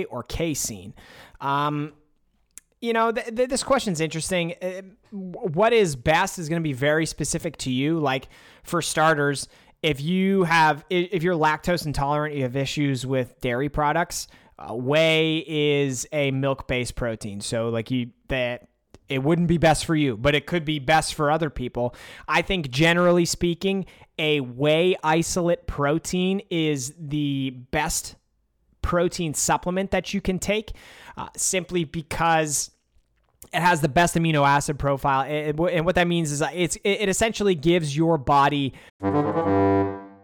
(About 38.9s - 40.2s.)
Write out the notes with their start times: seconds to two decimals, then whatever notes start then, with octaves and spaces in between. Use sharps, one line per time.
39.02 G2
39.13 D3
39.23 G#2
39.34 E3
39.44 G2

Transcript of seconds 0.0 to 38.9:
or casein? Um, you know, th- th- this question's interesting. Uh, what is best is going to be very specific to you. Like, for starters, if you have, if you're lactose intolerant, you have issues with dairy products, uh, whey is a milk based protein. So, like, you, that it wouldn't be best for you, but it could be best for other people. I think generally speaking, a whey isolate protein is the best protein supplement that you can take uh, simply because it has the best amino acid profile. And what that means is it's, it essentially gives your body